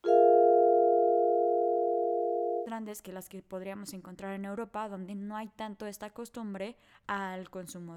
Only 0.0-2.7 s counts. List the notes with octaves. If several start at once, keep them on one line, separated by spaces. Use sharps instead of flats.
F4 G#4 A#4 E5 F5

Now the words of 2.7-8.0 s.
grandes que las que podríamos encontrar en Europa, donde no hay tanto esta costumbre al consumo